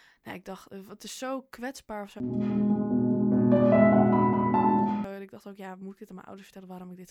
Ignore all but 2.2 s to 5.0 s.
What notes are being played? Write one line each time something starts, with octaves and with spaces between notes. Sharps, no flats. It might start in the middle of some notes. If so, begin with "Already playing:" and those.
Already playing: B2
G#3
G#3
G#3
B2
G#3
B2
G#3 D5
G#3 E5
B2 F#5
B2 B5
B2 B5
G#3 A5
F#3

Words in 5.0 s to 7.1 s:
En ik dacht ook, ja, moet ik dit aan mijn ouders vertellen waarom ik dit